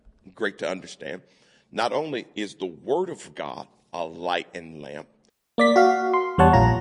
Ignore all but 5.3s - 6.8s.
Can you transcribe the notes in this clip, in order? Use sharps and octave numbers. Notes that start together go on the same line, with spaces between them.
A#3 D5 B6
F#4 F5
C6
E2 G3 C#5 F#5 A5
A#1 A#2 F4 A#5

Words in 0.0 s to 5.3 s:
great to understand. Not only is the word of God a light and lamp,